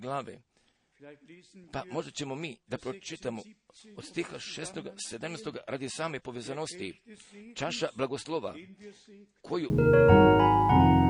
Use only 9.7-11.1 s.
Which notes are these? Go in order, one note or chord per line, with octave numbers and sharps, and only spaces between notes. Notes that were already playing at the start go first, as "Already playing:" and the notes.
Already playing: F1 D#2 D#3 G#3
A#4
A#4 C#5
G#1 G#2 F#3 F#5 A#5
G#5 B5
F1 F2 D#3 F#5 A#5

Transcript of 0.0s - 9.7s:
glave. Pa možda ćemo mi da pročitamo od stiha 6. 17. radi same povezanosti. Čaša blagoslova koju